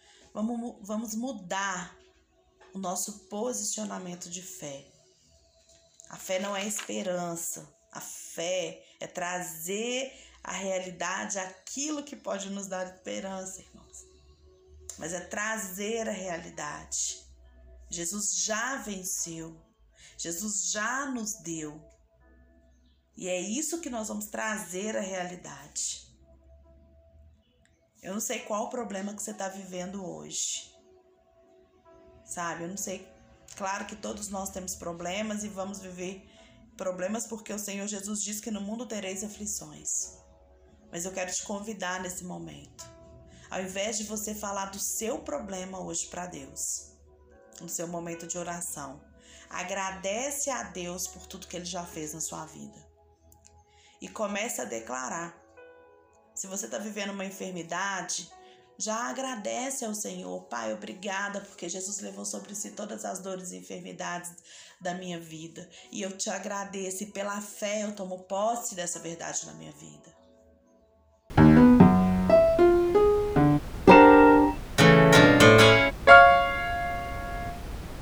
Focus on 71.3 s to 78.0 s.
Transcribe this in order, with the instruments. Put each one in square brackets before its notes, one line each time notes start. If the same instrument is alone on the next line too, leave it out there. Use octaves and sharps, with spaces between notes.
[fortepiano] D#2
B3
F#2
E5
F4
G#4
D3
[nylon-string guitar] D4 C5 F#5 [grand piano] G4 A#5 E7 [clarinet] A#4
[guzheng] C#3 E3 A3
G2 B2 F4 A#4
A2 C5 D5
C#4 E4 C#5 F5 F#5 G#5
[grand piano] C#5 F5 C#6 F6